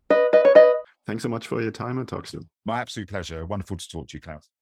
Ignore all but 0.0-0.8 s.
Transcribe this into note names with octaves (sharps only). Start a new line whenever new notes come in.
B4 D#5
B4 D#5
C#5
B4 D#5